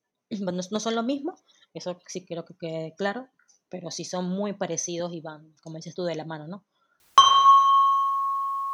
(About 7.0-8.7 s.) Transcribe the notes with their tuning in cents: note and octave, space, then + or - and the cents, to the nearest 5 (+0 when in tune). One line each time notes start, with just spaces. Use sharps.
C#6 -20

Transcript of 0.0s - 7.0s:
No, no, son lo mismo, eso sí creo que quede claro, pero sí son muy parecidos y van, como dices tú, de la mano, ¿no?